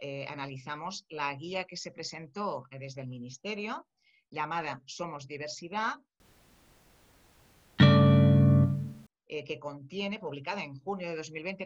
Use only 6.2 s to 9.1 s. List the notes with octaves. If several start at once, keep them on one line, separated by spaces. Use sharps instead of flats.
G2 C#3 A3 D5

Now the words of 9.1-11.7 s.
eh, que contiene, publicada en junio de 2020.